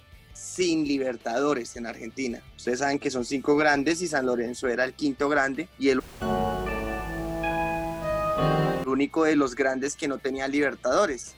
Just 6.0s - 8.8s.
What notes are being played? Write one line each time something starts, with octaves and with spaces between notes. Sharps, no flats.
G#1 F#2 A3 F#4 F#6
A2 D5 A5
E3
B4 G#5
G#1 D#5
D3 D#3 F3 G3 C4 F#4